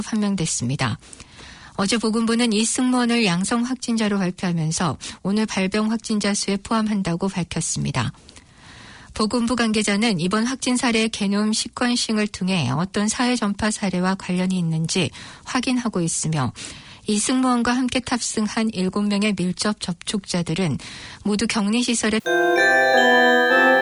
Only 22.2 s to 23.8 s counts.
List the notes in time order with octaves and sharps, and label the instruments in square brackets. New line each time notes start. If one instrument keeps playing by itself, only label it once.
[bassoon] E3 [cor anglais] F4 [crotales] G6
[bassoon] C3 [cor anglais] G4 [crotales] G6 A6 D7
[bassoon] B3 [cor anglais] E4 [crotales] G#6 G7
[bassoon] F3 [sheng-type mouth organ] C4 A5 [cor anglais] G4